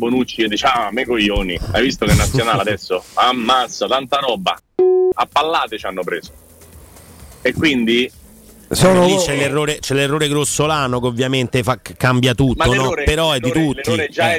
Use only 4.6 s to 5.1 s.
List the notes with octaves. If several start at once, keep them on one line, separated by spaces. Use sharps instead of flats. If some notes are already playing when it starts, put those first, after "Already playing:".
F#4